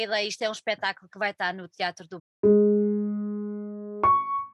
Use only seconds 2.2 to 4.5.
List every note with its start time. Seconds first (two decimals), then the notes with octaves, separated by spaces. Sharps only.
2.43 G#3
4.04 C#6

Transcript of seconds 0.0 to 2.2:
ideia? Isto é um espetáculo que vai estar no Teatro do